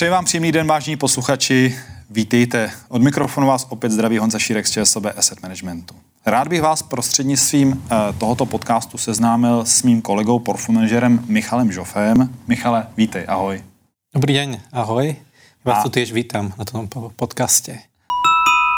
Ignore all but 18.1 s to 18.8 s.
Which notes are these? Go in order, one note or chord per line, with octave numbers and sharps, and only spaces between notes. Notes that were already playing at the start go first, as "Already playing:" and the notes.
Already playing: B5
E6 E7
B5 D#6 D#7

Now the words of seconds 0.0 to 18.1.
Přeji vám příjemný den, vážní posluchači. Vítejte. Od mikrofonu vás opět zdraví Honza Šírek z ČSOB Asset Managementu. Rád bych vás prostřednictvím eh, tohoto podcastu seznámil s mým kolegou, portfolio Michalem Žofem. Michale, vítej, ahoj. Dobrý den, ahoj. Vás a... tu tiež vítám na tom podcaste.